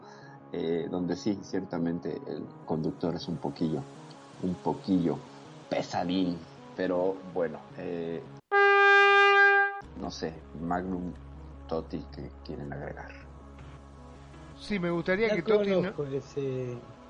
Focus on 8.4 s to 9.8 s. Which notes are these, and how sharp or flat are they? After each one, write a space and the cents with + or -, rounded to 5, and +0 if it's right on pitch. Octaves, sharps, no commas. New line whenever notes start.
G4 +35